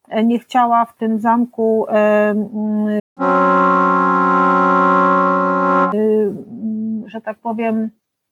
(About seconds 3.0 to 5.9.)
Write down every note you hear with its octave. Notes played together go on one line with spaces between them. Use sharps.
F#3 C4 C#4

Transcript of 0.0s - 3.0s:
nie chciała w tym zamku,